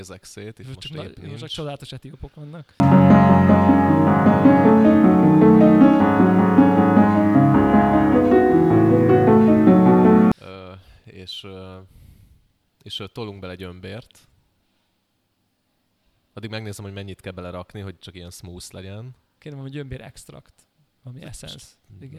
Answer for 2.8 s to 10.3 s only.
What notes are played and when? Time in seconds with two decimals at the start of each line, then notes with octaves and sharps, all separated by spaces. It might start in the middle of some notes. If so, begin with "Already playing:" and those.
Already playing: F#2 C#3 G#3
2.92 F#2
3.10 G#3
3.29 F#2
3.49 G#3
3.68 C#4
3.88 D#3
4.07 G#2
4.26 G#3
4.45 C#4
4.65 A3
4.85 D#4
5.04 F#3
5.23 D#3
5.41 A3
5.61 D#4
5.81 C#4
6.00 G#2
6.19 F#3
6.38 G#2
6.58 C#4
6.77 G#2
6.96 G#3
7.15 D#4
7.35 C#3
7.54 C#2
7.73 G#3
7.93 D#4
8.12 B3
8.31 F#4
8.50 E3
8.70 A2
8.89 B3
9.09 F#4
9.27 A3
9.48 D#4
9.67 F#3
9.86 B2
10.04 A3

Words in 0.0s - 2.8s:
Nézek szét, itt Most most, csak, épp nincs. csak csodálatos etiópok vannak.